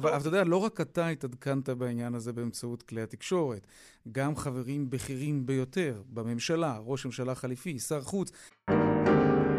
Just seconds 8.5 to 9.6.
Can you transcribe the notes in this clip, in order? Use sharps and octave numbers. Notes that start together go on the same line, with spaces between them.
G#1 G2 D#3 A#3
D#2 D3 G#3 C4 G4 A#4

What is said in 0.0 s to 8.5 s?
אבל אתה יודע, לא רק אתה התעדכנת בעניין הזה באמצעות כלי התקשורת, גם חברים בכירים ביותר בממשלה, ראש ממשלה חליפי, שר חוץ,